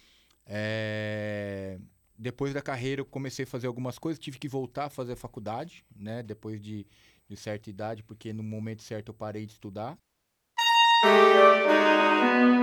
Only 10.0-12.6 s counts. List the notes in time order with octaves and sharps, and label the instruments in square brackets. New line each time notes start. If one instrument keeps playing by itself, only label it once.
[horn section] A#5
[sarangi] G#3 [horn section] A3 G4
[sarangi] D5
[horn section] G#3 F#4 [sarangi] D#4
[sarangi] B3